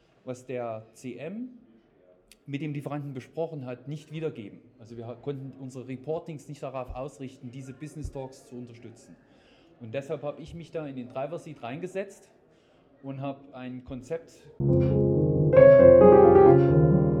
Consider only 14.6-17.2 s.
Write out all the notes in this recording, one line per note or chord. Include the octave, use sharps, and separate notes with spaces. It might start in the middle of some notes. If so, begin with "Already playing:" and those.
Already playing: C#2
F2
G#3
D#3
G1
C5
C3 C#5
F2 C5
G3 G#4
G4
F2 F4
G4
C#3 F4
D#2
G3